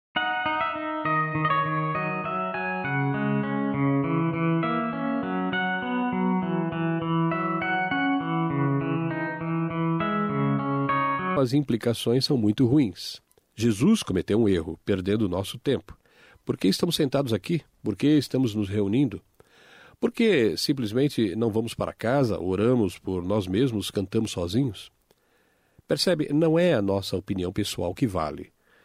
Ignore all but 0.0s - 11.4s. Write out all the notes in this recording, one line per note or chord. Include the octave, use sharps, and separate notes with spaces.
D#4 F#5
D#4
E5
D#4
D#3 D#5
D#3
D#5
C#5
D#3
F#3 D#5
F#3 E5
F#3 G#5
C#3 F#5
G#3
C#4
C#3
E3
E3
A#3 E5
C#4
F#3
F#3 F#5
B3
F#3
E3
E3
E3
F#3 E5
F#3 F#5
C#4 F#5
E3
C#3
E3
D#4
E3
E3
G#3 E5
C#3
C#4
D#4 C#5
F#3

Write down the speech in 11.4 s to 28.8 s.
as implicações são muito ruins. Jesus cometeu um erro, perdendo o nosso tempo. Por que estamos sentados aqui? Por que estamos nos reunindo? Por que simplesmente não vamos para casa, oramos por nós mesmos, cantamos sozinhos? Percebe, não é a nossa opinião pessoal que vale.